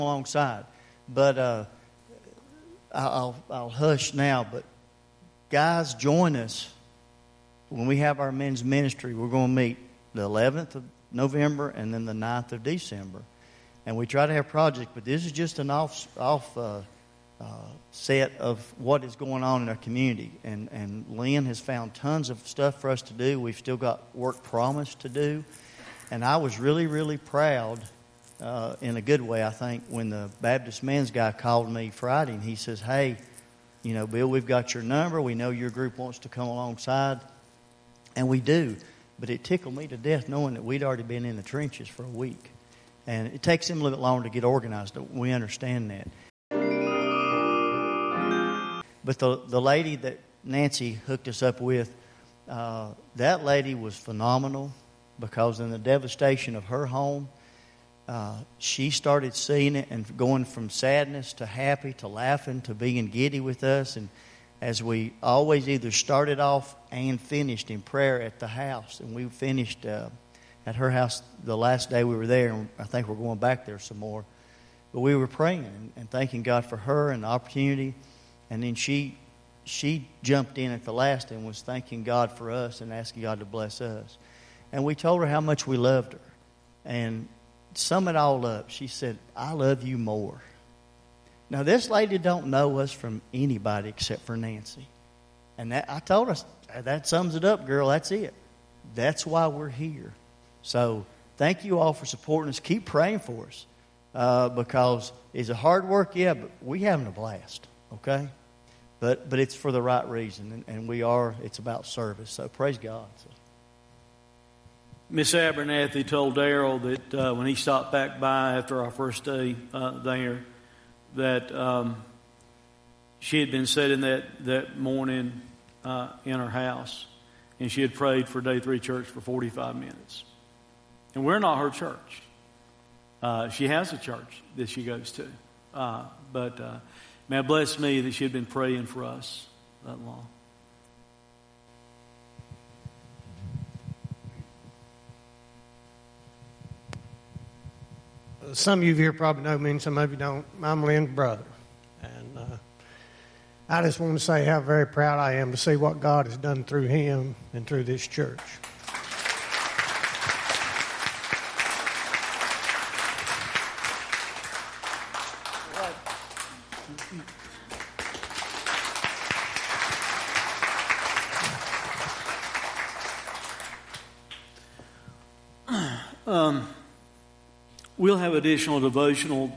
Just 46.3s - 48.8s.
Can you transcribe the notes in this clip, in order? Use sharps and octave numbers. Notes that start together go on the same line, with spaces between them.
C3 G3 A#3 D4
C7
D7
D#7
D#6
C3 G3 A#3 D4 F6
D#6
D6
D#6
A#2 G3 A#3 D4
A#2 G3 A#3 D4
F3 G#3 C4 F4
F6
G6